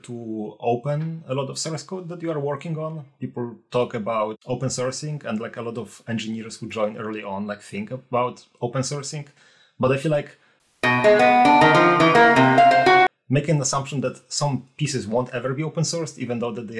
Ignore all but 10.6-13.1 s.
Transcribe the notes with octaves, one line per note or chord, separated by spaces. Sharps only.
B2
G#3
B3
D4
D#3
F3
E3
A#3
C3
F5
C5
F#4